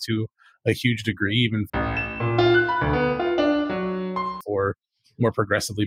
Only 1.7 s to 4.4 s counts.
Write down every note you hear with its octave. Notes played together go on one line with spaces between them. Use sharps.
A1
E7
A#2
F4
F#6
B5
D2
B3
F4
D4
F#3
C6